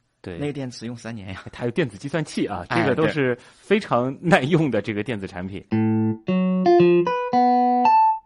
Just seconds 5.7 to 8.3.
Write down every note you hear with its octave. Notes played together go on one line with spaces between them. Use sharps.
A2
F#3
F4
F3
B4
B3
A5